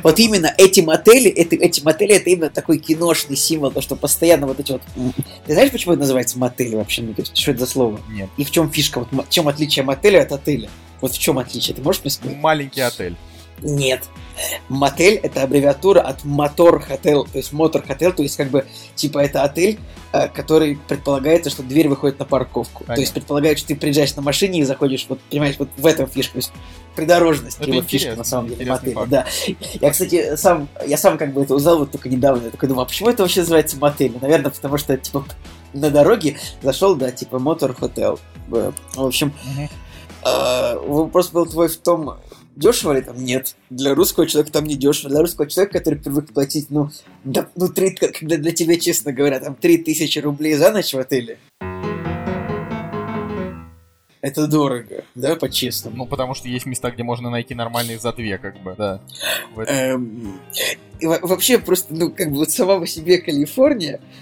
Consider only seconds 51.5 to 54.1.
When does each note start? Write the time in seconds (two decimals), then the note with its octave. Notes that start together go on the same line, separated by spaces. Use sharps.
51.61 F#2
51.83 E3 G#3
52.05 F#1 E3
52.26 G#1 F#3
52.49 E3 G#3
52.71 G#1 A3
52.93 G#2 G#3
53.08 A3
53.14 E2 G#3
53.29 G#3
53.37 F#3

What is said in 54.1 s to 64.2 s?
это дорого, да, по-честному. Ну, потому что есть места, где можно найти нормальные за две, как бы, да. Эм, и во- вообще просто, ну, как бы вот сама по себе Калифорния,